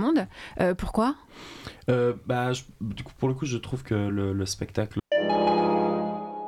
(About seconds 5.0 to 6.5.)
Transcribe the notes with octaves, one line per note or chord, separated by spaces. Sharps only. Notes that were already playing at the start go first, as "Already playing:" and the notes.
G2 F3 G#3 D#4 D5
G#5
G#5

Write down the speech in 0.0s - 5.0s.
monde. Euh, pourquoi? Euh, bah, je- du coup, pour le coup, je trouve que le, le spectacle